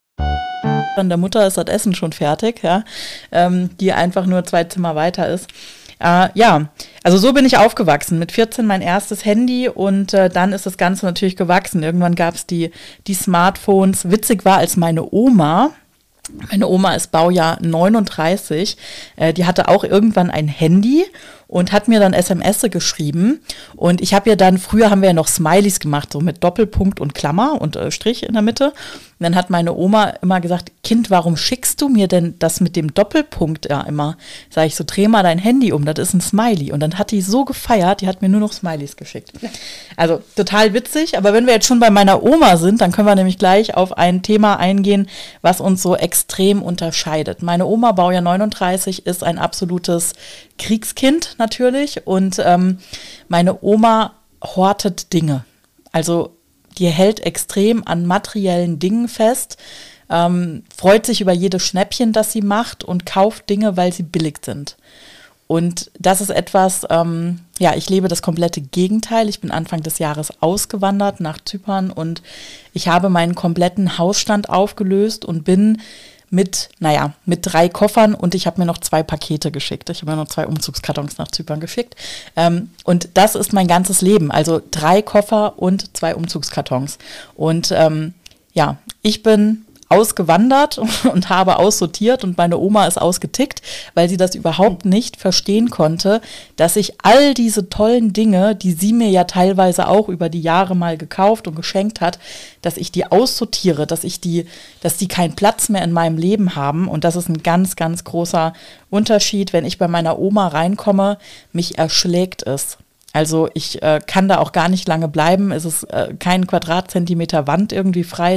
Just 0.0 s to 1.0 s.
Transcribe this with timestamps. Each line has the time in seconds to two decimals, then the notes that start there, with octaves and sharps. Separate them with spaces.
0.19 D2 F#5
0.64 D3 A3 G5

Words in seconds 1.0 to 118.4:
dann der Mutter, ist das Essen schon fertig, ja, ähm, die einfach nur zwei Zimmer weiter ist. Äh, ja, also so bin ich aufgewachsen. Mit 14 mein erstes Handy und äh, dann ist das Ganze natürlich gewachsen. Irgendwann gab es die, die Smartphones. Witzig war, als meine Oma, meine Oma ist Baujahr 39, äh, die hatte auch irgendwann ein Handy und hat mir dann SMS geschrieben. Und ich habe ja dann, früher haben wir ja noch Smileys gemacht, so mit Doppelpunkt und Klammer und äh, Strich in der Mitte. Und dann hat meine Oma immer gesagt, Kind, warum schickst du mir denn das mit dem Doppelpunkt ja immer? Sag ich so, dreh mal dein Handy um, das ist ein Smiley. Und dann hat die so gefeiert, die hat mir nur noch Smileys geschickt. Also total witzig, aber wenn wir jetzt schon bei meiner Oma sind, dann können wir nämlich gleich auf ein Thema eingehen, was uns so extrem unterscheidet. Meine Oma, Baujahr 39, ist ein absolutes Kriegskind natürlich und ähm, meine Oma hortet Dinge. Also die hält extrem an materiellen Dingen fest, ähm, freut sich über jedes Schnäppchen, das sie macht und kauft Dinge, weil sie billig sind. Und das ist etwas, ähm, ja, ich lebe das komplette Gegenteil. Ich bin Anfang des Jahres ausgewandert nach Zypern und ich habe meinen kompletten Hausstand aufgelöst und bin mit, naja, mit drei Koffern und ich habe mir noch zwei Pakete geschickt. Ich habe mir noch zwei Umzugskartons nach Zypern geschickt. Ähm, und das ist mein ganzes Leben. Also drei Koffer und zwei Umzugskartons. Und ähm, ja, ich bin ausgewandert und habe aussortiert und meine Oma ist ausgetickt, weil sie das überhaupt nicht verstehen konnte, dass ich all diese tollen Dinge, die sie mir ja teilweise auch über die Jahre mal gekauft und geschenkt hat, dass ich die aussortiere, dass ich die, dass die keinen Platz mehr in meinem Leben haben und das ist ein ganz, ganz großer Unterschied, wenn ich bei meiner Oma reinkomme, mich erschlägt es. Also ich äh, kann da auch gar nicht lange bleiben. Es ist äh, kein Quadratzentimeter Wand irgendwie frei.